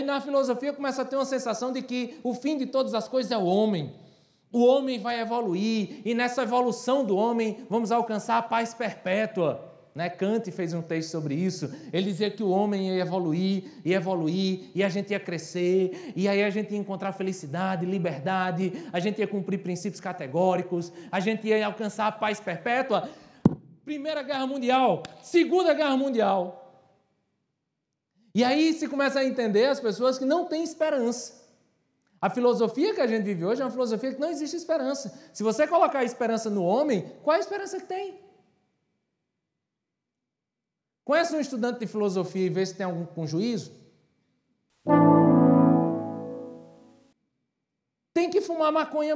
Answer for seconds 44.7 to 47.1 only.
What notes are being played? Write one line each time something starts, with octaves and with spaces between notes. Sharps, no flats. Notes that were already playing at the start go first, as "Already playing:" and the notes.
A2 E3 C4 D4
B3 C#4